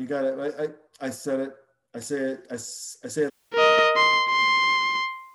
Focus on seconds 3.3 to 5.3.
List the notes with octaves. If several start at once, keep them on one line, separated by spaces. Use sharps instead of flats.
A#4 D#5
C6
C6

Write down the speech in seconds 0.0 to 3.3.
You got to. I, I, I said it. I say it. I, I say it